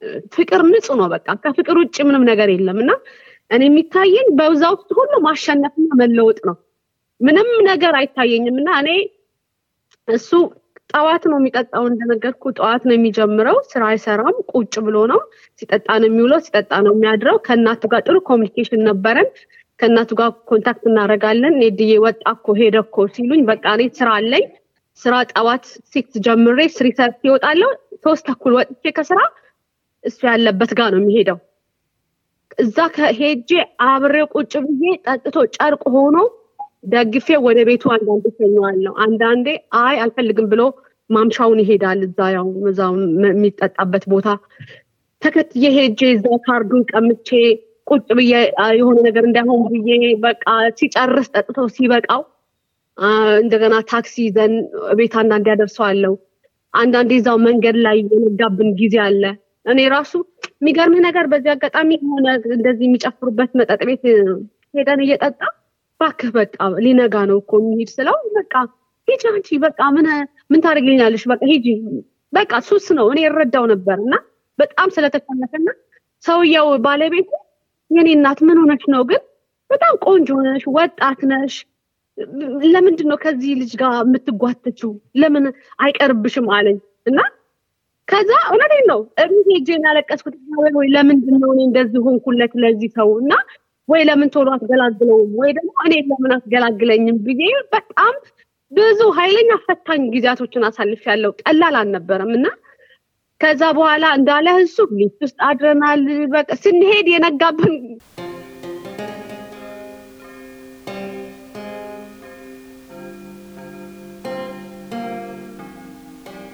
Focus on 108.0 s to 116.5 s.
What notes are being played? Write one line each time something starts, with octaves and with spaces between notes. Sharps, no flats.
F3 C4 G4 C5
F3
G3 C4 G4 C5
G#3
G3
G#3
G#3 C4 G4 C5
C4 G4 C5
G3 C4 G4 C5
G#3 C4 G4 C5
C4 G4 C5
D3 G3 D4 F4 C5
D3 G3 D4 F4 C5
D3 G3 C4 D4 F4 C5
D3 G3 A#3 D4 F4 C5
F3 C4 D#4
F3 G3 C4 D#4